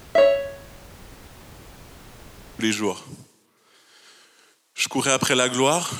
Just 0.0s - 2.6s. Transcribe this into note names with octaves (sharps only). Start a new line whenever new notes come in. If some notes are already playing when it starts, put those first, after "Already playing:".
C#5 E5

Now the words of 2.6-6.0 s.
les jours. Je courais après la gloire,